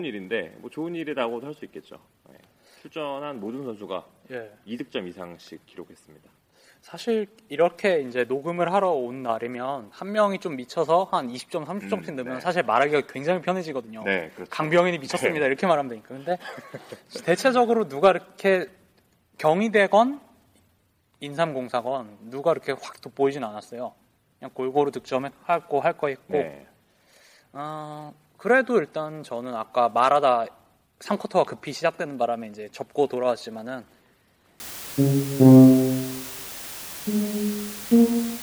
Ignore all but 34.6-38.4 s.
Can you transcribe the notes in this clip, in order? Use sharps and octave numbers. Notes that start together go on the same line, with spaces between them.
C#3
C3
G#3
A#3